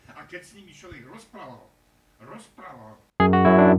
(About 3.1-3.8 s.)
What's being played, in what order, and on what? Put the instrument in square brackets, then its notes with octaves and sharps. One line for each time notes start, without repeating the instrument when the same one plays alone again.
[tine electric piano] F#2 G#4
F#4
F#2 E4
D4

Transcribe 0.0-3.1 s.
A keď s nimi človek rozprával, rozprával,